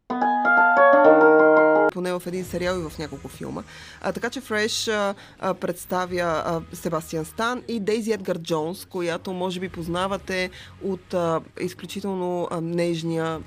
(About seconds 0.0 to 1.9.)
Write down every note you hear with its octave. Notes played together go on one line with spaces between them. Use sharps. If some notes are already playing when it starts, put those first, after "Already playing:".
B3
G#5
F5
A5
C#5
D4
D#3
A#4
C6
C6
G#4